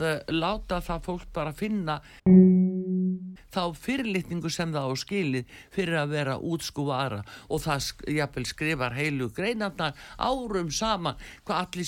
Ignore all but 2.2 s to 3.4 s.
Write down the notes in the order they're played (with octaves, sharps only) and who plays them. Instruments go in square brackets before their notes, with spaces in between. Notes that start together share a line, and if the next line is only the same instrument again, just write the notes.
[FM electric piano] F#3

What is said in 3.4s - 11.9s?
þá fyrirlitningu sem það á skilið fyrir að vera útskúfa aðra og það jafnvel skrifar heilu greinarnar árum saman hvað allir